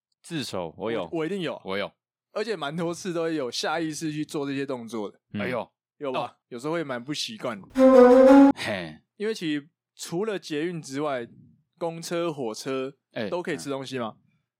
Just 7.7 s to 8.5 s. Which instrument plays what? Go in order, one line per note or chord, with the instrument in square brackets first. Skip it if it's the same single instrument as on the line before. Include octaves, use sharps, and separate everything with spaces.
[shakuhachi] C4
B3
C4
C#4